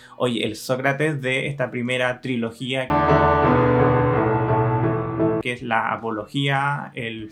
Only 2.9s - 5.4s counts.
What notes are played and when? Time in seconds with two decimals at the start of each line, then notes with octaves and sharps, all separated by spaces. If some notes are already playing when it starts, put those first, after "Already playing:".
Already playing: E2 D3 A3 D4
3.08 E2 D3 A3 D4
3.43 E1 D2 D3 B3
3.79 E1 D2 D3 B3
4.13 B1 A2 A3
4.48 B1 A2 A3
4.83 A2 E3 A3
5.18 A2 E3 A3